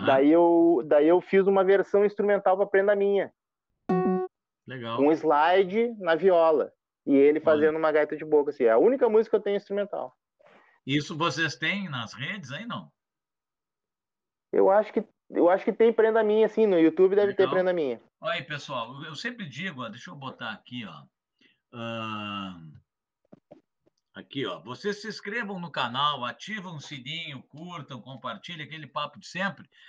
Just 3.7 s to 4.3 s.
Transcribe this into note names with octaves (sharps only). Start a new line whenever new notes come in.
F3 F#4
F#3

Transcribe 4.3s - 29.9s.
Legal. Um slide na viola. E ele fazendo Olha. uma gaita de boca, assim. É a única música que eu tenho instrumental. Isso vocês têm nas redes aí, não? Eu acho que Eu acho que tem prenda minha, assim, no YouTube deve Legal. ter prenda minha. Olha aí, pessoal, eu sempre digo, ó, deixa eu botar aqui, ó. Uh, Aqui, ó. Vocês se inscrevam no canal, ativam o sininho, curtam, compartilhem aquele papo de sempre